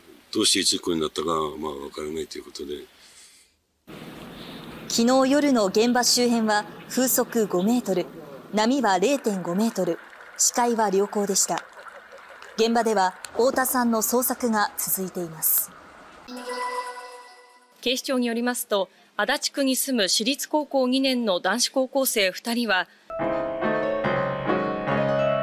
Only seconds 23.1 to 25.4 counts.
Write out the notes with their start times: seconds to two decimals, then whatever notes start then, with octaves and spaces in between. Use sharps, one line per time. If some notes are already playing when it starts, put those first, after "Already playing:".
Already playing: E5
23.19 C#2 C#3 E3 C4 D#4
23.62 D#3 A3 D#4 F#4 C5
23.83 C#5
24.04 C#2 C3 F#3 C#4 C5
24.45 F#2 D#3 G#3 C#4 F#4
24.87 C#2 C#3 G#3 C#4 C#5
24.97 D#5
25.09 F#5
25.19 E5